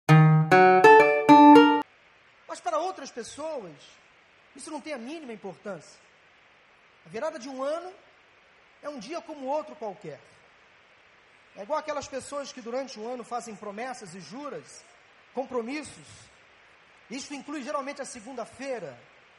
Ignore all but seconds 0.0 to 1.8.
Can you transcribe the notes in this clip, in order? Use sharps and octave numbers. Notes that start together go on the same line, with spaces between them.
D#3
F#3
A4
D5
D4
A#4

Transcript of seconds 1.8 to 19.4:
Mas para outras pessoas, isso não tem a mínima importância. A virada de um ano é um dia como outro qualquer. É igual aquelas pessoas que durante o ano fazem promessas e juras, compromissos. Isso inclui geralmente a segunda-feira.